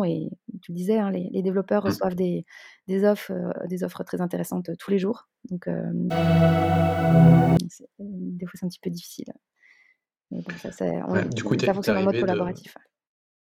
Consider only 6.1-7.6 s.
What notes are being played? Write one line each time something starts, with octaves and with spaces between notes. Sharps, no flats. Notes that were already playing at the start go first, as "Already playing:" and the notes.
Already playing: F#2 E3 E5 F#5
F#5
E2 C3 E3